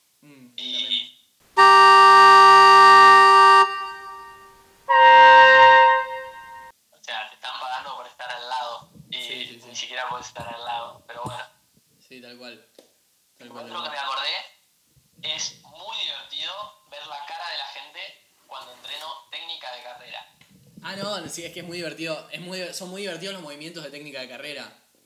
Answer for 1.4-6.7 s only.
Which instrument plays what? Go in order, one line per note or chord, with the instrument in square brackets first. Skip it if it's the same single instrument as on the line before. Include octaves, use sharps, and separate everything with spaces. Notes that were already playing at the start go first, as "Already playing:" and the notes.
[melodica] G4 A#5
[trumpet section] C5 A#5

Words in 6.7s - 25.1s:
o sea, te están pagando por estar al lado y Sí, sí, sí. ni siquiera puedes estar al lado. Pero bueno, Sí, tal cual. Tal cual, Otro tal que me acordé es muy divertido ver la cara de la gente cuando entreno técnica de carrera. Ah, no, sí, es que es muy divertido. Es muy, son muy divertidos los movimientos de técnica de carrera.